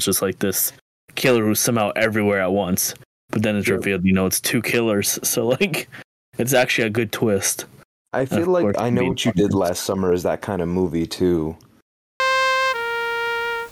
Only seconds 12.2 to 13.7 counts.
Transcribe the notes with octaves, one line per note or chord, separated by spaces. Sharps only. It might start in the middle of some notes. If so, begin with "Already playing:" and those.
Already playing: C5
A#4